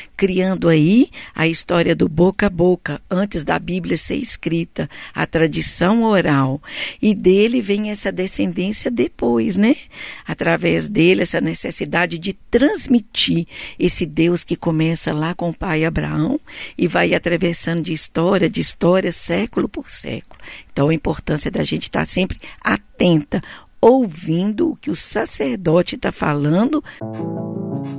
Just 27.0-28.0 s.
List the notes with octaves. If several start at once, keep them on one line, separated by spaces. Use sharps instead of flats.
A2
E3 G3
A2
E3 G3
C#3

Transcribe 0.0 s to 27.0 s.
criando aí a história do boca a boca, antes da Bíblia ser escrita, a tradição oral. E dele vem essa descendência depois, né? Através dele, essa necessidade de transmitir esse Deus que começa lá com o pai Abraão e vai atravessando de história, de história, século por século. Então, a importância da gente estar sempre atenta, ouvindo o que o sacerdote está falando